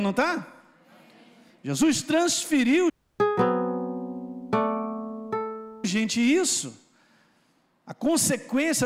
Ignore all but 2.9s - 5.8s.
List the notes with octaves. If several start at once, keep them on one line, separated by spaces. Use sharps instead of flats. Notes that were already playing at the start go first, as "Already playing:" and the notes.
G#4
F#3 B3 C4
A3 D5 F#5
A4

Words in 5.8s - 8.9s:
gente, isso. A consequência